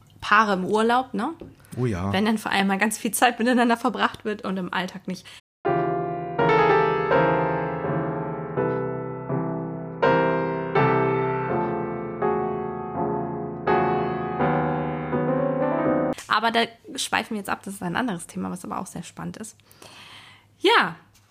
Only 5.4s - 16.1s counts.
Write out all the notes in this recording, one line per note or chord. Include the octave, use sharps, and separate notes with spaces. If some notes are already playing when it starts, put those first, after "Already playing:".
D#2 C#3 E3 F4 G4
D#2 C#3 E3 A#4
A4
G#4
G4 A4
D#2 C#3 E3 A#4 C5
D#2 C#3 E3
C2 C3 E3 A4 B4
C2 C3 E3
C2 C3 E3 A#4 C5
C2 C3 E3 G4 A4
E2 C#3 F3 A3
E2 C#3 F3 A3 F#4 G#4
E2 C#3 F3 A3
E2 C#3 F3 A3 F#4 G#4
D#2 D#3 F#3 B3
D#2 D#3 F#3 B3
C4
C#4
C4 D4
E4
D#4
D#2 D#3 F#3 B3 C4 D4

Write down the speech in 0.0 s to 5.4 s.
Paare im Urlaub, ne? Oh ja. Wenn dann vor allem mal ganz viel Zeit miteinander verbracht wird und im Alltag nicht.